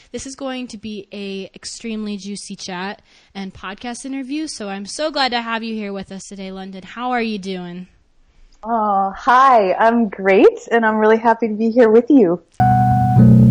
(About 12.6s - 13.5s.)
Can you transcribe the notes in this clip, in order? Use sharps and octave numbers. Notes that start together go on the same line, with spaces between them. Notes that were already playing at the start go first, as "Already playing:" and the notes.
Already playing: B2 G3 B3 F#5
B2 F#3 A3